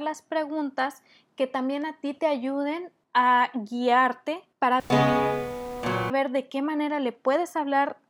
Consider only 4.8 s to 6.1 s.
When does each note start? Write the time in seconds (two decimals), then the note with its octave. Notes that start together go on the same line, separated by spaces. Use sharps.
4.90 C#3 G#3 B3
5.83 A#2 F#3